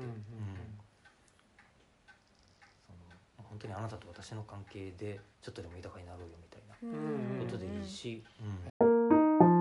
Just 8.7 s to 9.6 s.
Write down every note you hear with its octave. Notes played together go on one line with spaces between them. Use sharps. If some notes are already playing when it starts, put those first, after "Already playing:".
A#3
D#4
F3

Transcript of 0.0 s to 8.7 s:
うん本当にあなたと私の関係でちょっとでも豊かになろうよみたいなうんことでいいし、うん。